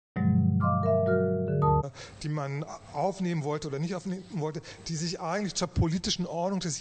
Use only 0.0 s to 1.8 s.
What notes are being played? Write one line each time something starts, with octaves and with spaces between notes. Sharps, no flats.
G2 B2 D3 F3 F#3 G#3
D#5 F5 C6 D6 F6
A#4 E5
F#3 F#4 A#4 F6
D3 G#4
D2 A#4 A5 D#6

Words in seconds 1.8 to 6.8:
die man aufnehmen wollte oder nicht aufnehmen wollte, die sich eigentlich zur politischen Ordnung des